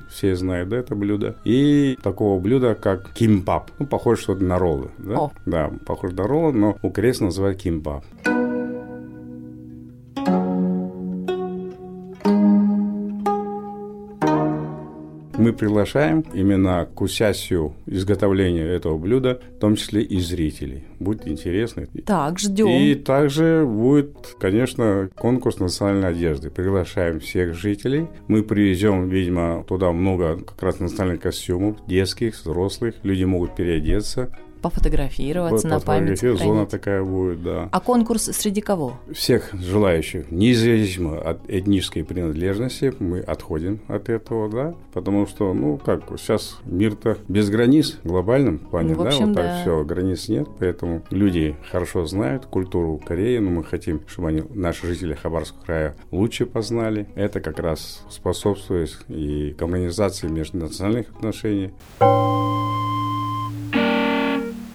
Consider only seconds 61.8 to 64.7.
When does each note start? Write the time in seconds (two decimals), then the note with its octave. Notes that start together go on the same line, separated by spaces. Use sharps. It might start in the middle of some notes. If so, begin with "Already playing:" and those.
62.01 A2 D4 B4 C#5 G5 C6
63.74 G3 A#3 C#4 A#4 D5